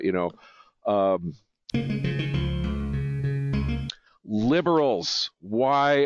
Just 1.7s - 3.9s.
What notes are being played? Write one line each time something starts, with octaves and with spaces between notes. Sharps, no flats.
C#3 A#3
G#3
C#3 F3
D#3
C#2 F3
C#2
C#3
C#3
C#2 G#3
A#3